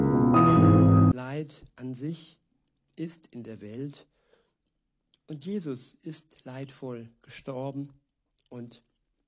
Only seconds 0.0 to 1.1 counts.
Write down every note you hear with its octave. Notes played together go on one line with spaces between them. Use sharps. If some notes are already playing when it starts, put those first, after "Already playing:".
Already playing: C#2 A#3
B2
E3 D#6
G#1
G#1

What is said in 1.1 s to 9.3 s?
Leid an sich ist in der Welt und Jesus ist leidvoll gestorben und